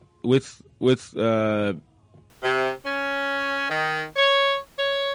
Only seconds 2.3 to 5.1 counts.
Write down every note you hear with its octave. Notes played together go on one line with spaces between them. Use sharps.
C3
C#4
D#3
C#5
C#5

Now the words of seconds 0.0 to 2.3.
with with uh,